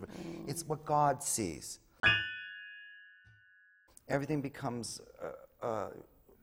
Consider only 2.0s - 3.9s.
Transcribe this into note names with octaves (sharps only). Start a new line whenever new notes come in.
F#6 G#6 A6 D#7 F7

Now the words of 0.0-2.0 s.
Mm. It's what God sees.